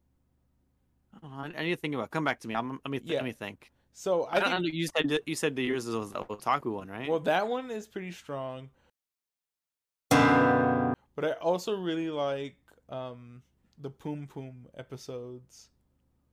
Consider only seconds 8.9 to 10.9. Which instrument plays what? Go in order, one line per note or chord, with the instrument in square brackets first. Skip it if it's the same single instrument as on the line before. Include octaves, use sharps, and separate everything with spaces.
[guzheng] F#2 B2 D3 G3 E5 F5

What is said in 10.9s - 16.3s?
but I also really like um the Poom Poom episodes.